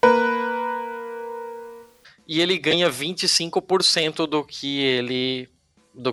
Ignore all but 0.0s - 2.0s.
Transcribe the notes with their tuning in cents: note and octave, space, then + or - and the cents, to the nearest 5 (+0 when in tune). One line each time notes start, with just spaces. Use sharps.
A#3 +0 B4 +0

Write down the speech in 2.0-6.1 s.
e ele ganha 25% do que ele do